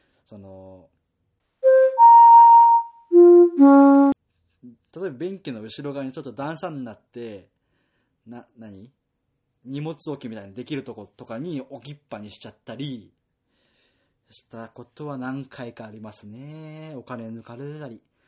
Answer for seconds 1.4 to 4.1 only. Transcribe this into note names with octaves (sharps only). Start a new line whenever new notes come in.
C5
A#5
F4
C#4